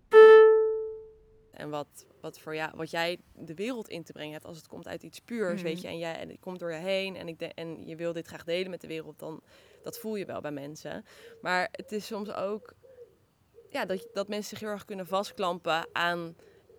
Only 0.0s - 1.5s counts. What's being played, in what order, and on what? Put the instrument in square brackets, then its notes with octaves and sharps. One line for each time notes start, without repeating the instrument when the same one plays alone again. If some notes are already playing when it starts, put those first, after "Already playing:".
[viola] A4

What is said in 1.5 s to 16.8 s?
En wat, wat, voor jou, wat jij de wereld in te brengen hebt. Als het komt uit iets puurs, Mhm. weet je. En, jij, en het komt door je heen. En, ik de, en je wil dit graag delen met de wereld. Dan dat voel je wel bij mensen. Maar het is soms ook ja, dat, dat mensen zich heel erg kunnen vastklampen aan...